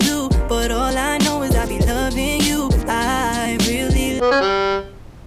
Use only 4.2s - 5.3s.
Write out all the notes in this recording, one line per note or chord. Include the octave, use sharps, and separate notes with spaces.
B3
C#4
G3